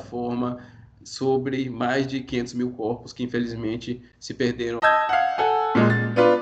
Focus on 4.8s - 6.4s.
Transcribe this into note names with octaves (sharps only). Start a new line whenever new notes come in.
D#5 A5 E6 G6 G#6
F5 F#5
A4 F#5 G#5
A#2 G#3
A6
B3 D4 F4 B4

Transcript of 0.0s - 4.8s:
forma sobre mais de 500 mil corpos que infelizmente se perderam